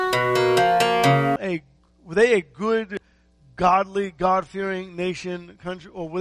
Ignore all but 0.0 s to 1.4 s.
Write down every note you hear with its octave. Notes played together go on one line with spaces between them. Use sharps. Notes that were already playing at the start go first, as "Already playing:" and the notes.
Already playing: F#4
B2
A#3
F3
A#3
C#3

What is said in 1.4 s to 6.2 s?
a were they a good, godly, God fearing nation country, or were